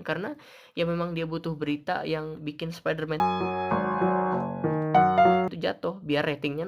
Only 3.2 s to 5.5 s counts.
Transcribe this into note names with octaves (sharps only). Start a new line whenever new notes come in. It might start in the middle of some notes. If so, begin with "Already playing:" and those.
Already playing: F#2 G#5
F#3
G#1
F#3
F#1
D#3
F#2 F#5
F5
F#3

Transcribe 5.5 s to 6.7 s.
itu jatuh biar ratingnya